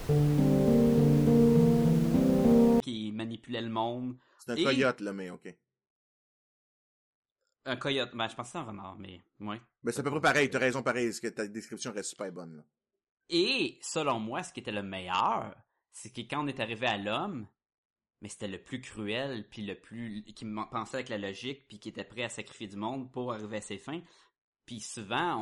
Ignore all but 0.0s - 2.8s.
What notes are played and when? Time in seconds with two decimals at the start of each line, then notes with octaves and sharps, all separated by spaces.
0.09 D3
0.38 G3 C4
0.67 A#3
0.97 D3
1.27 A#3
1.55 E3
1.85 E3
2.14 G3 C4
2.44 A#3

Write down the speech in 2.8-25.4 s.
qui manipulait le monde. C'est un Et- coyote, là, mais OK. Un coyote, ben je pensais c'était un renard, mais ouais. Mais c'est à peu près pareil, t'as raison pareil, parce que ta description reste super bonne, là. Et, selon moi, ce qui était le meilleur, c'est que quand on est arrivé à l'homme, mais c'était le plus cruel, puis le plus... qui pensait avec la logique, puis qui était prêt à sacrifier du monde pour arriver à ses fins. Puis souvent,